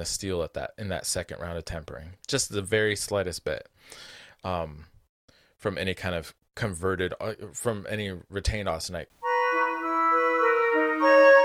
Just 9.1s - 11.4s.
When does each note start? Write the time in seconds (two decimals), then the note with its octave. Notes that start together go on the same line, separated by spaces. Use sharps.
9.22 B4 A#5 C#6
9.53 E4
9.82 E4 C#6 E6
10.11 B4
10.41 A#4
10.71 D#4
11.00 C#5 A#5 C#6